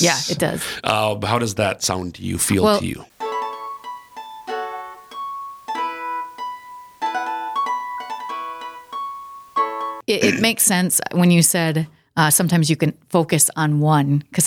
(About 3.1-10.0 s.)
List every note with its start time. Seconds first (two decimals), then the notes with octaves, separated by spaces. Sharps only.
3.20 E4 A4 C#5 A5
3.32 B5
3.42 A5
3.53 C#6
3.84 B5
4.17 A5
4.47 F#4 A4 C#5 F#5
5.11 C#6
5.68 A5
5.75 E4 B4 B5
6.38 B5
7.02 E4 B4 A5
7.14 F#5
7.26 A5
7.56 C#6
7.66 B5
8.00 F#5
8.10 A5
8.20 B5
8.29 E4 B4 C#6
8.61 B5
8.92 C#6
9.56 E4 A4 C#5 C#6
9.81 C#6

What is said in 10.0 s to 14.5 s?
it, it makes sense when you said uh, sometimes you can focus on one because